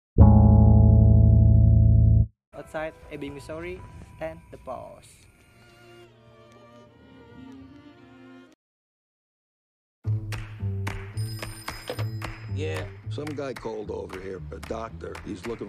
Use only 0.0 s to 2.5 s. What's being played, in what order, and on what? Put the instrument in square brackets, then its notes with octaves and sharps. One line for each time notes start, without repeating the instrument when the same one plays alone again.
[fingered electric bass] A1 D#2 A2 G#3